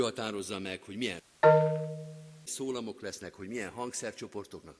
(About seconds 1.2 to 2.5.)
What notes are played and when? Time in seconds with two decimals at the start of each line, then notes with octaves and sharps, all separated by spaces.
1.43 D#3 A#4 D#5